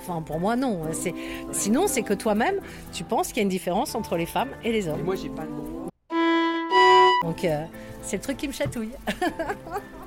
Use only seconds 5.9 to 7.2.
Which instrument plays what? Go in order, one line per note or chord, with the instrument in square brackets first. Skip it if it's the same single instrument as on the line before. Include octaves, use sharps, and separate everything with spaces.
[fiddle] E4
[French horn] F#4 [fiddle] B5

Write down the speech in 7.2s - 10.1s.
Donc, c'est le truc qui me chatouille.